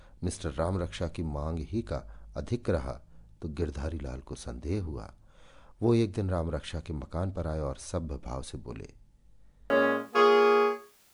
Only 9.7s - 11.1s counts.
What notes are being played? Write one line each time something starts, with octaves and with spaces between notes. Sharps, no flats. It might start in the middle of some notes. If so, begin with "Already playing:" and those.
Already playing: A#2 G#3 C#4
A#3 F4 G#4 C#5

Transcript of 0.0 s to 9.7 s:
मिस्टर राम रक्षा की मांग ही का अधिक रहा तो गिरधारी लाल को संदेह हुआ। वो एक दिन राम रक्षा के मकान पर आए और सभ्य भाव से बोले,